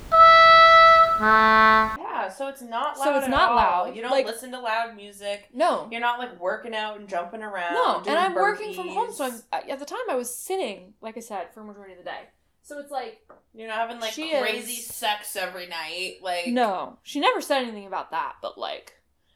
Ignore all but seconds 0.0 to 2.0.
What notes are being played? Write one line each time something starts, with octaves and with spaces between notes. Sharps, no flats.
E5
A3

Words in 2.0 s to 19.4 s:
Yeah, so it's not loud. So it's not all. loud. You don't Like- listen to loud music. No. You're not like working out and jumping around. No, and I'm working from home, so I'm at the time I was sitting, like I said, for a majority of the day. So it's like You're not having like crazy is- sex every night. Like no, she never said anything about that, but like